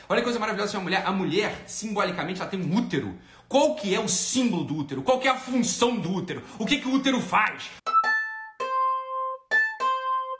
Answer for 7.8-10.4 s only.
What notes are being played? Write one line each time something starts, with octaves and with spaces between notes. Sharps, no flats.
E6
A5
C5
A5
C5